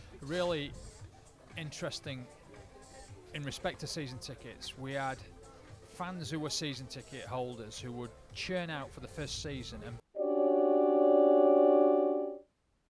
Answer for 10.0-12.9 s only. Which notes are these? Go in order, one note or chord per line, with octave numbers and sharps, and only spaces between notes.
C#4 D4 F#4 G4 C#5 D5